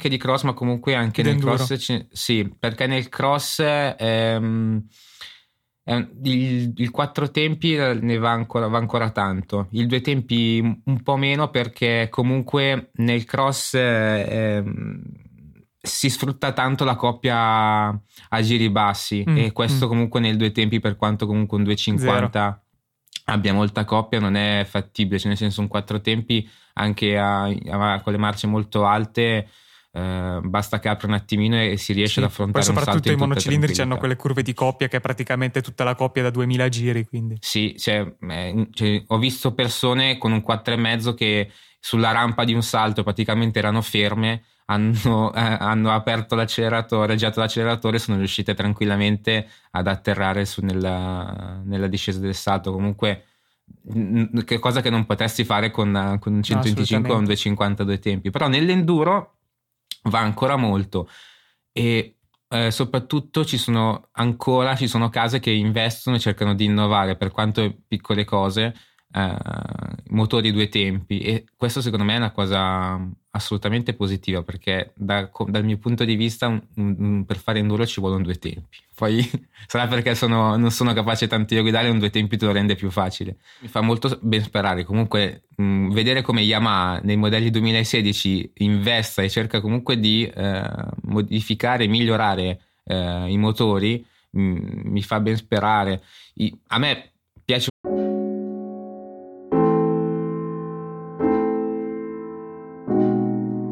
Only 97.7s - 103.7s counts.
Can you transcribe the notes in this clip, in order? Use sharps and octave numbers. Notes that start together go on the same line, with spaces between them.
G#3 C#4 F#4
E3 A3 C4
A3 C4 E4
B2 G#3 C4 D#4 F#4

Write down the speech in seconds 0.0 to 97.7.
che di cross, ma comunque anche nel enduro. cross ci, sì, perché nel cross ehm, il, il, quattro tempi ne va ancora, va ancora, tanto, il due tempi un po' meno perché comunque nel cross ehm, si sfrutta tanto la coppia a giri bassi mm, e questo mm. comunque nel due tempi per quanto comunque un 250 Zero abbia molta coppia non è fattibile, cioè nel senso un quattro tempi anche a, a, con le marce molto alte eh, basta che apra un attimino e si riesce sì, ad affrontare poi soprattutto i monocilindrici hanno quelle curve di coppia che è praticamente tutta la coppia da 2000 giri quindi. Sì cioè, eh, cioè, ho visto persone con un 4,5 che sulla rampa di un salto praticamente erano ferme, hanno, eh, hanno aperto l'acceleratore, girato l'acceleratore e sono riuscite tranquillamente ad atterrare su nella, nella discesa del salto. Comunque che cosa che non potresti fare con, con un 125 o un 252 tempi però nell'enduro va ancora molto e eh, soprattutto ci sono ancora ci sono case che investono e cercano di innovare per quanto piccole cose eh, motori due tempi. E questo secondo me è una cosa assolutamente positiva perché da, dal mio punto di vista un, un, per fare enduro ci vogliono due tempi. Poi sarà perché sono, non sono capace tanto di guidare un due tempi te lo rende più facile. Mi fa molto ben sperare. Comunque mh, vedere come Yamaha nei modelli 2016 investa e cerca comunque di eh, modificare e migliorare eh, i motori mh, mi fa ben sperare. I, a me piace